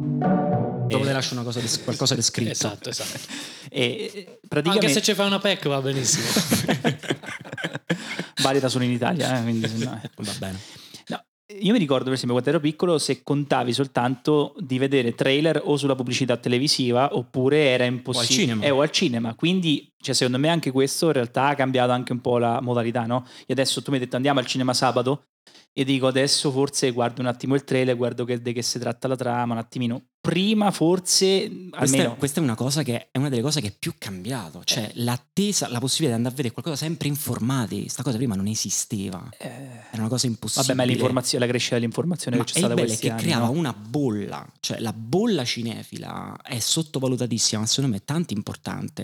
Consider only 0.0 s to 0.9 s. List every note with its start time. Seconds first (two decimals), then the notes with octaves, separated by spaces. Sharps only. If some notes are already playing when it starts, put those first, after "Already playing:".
Already playing: B2 D3
0.22 F#3 A#3 D4 F#4
0.53 B2